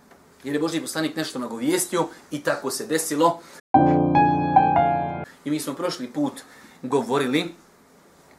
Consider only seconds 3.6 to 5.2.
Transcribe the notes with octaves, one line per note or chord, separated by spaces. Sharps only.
F2 D3 F3 G5
G#5
G5
F5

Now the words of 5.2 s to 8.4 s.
I mi smo prošli put govorili